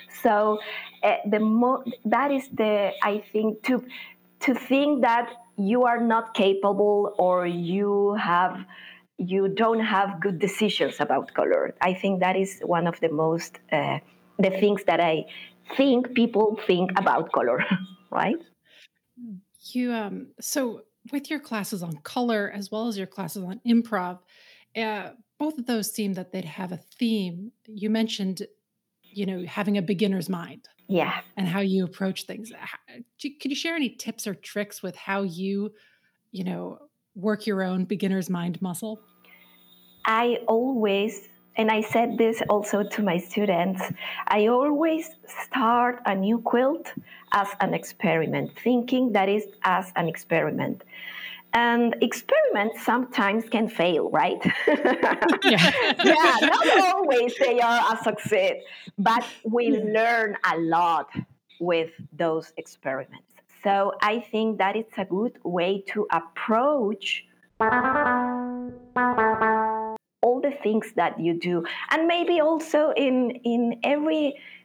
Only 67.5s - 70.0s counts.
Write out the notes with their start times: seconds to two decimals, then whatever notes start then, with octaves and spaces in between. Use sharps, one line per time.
67.60 A3
67.72 B3
67.84 C4
67.95 D4
68.06 B3
68.96 B3
69.18 A3
69.41 A3